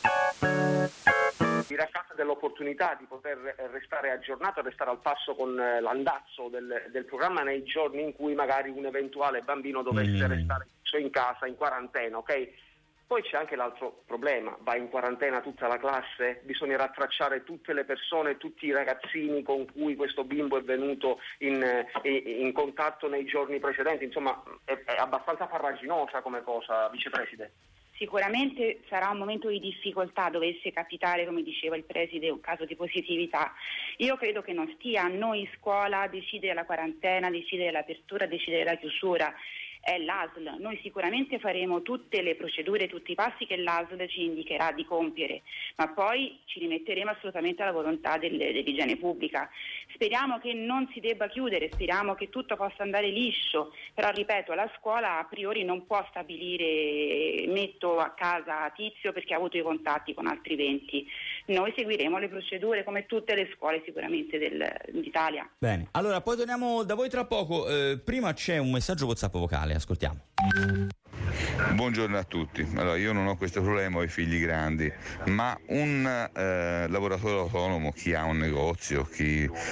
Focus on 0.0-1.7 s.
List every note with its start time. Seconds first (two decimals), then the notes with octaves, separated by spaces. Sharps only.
0.05 C#5 D5 F#5 G#5 A5
0.43 D3 F#3 C#5
1.07 A4 C5 C#5 F5 G#5
1.41 E3 A#3 G#4 D5 D6